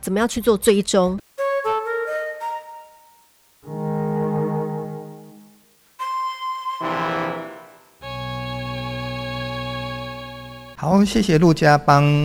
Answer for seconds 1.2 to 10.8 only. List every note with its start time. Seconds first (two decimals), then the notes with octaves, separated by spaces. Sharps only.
1.38 C#5
1.64 A4
1.86 A#4
2.06 D#5
2.41 A#5
3.66 D#3 G#3
6.00 C6
6.82 A#1 C3 E3
8.03 B1 C#5 G#5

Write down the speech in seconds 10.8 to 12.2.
好，谢谢陆家帮